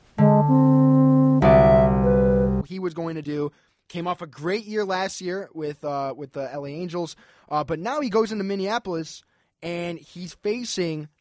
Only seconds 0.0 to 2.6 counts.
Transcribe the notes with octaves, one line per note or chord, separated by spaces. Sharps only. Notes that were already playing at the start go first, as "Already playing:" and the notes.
D3 G#3
C4
C2 F#4 D5 E5
B4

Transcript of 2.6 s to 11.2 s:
he was going to do. Came off a great year last year with uh, with the LA Angels, uh, but now he goes into Minneapolis and he's facing